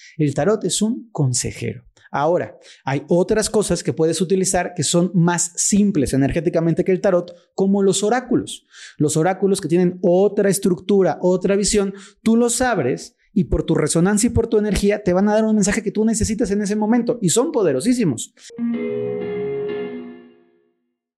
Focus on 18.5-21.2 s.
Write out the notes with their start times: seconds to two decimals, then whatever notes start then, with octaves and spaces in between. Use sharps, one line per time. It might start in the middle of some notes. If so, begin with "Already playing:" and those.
Already playing: A#4
18.58 A#3
18.74 D#4 G#4 B4
18.89 B2
19.05 F#3
19.21 F2 F4 G#4
19.38 C#3
19.53 F#3
19.68 B3 F4 G#4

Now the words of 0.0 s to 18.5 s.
El tarot es un consejero. Ahora, hay otras cosas que puedes utilizar que son más simples energéticamente que el tarot, como los oráculos. Los oráculos que tienen otra estructura, otra visión, tú los abres y por tu resonancia y por tu energía te van a dar un mensaje que tú necesitas en ese momento y son poderosísimos.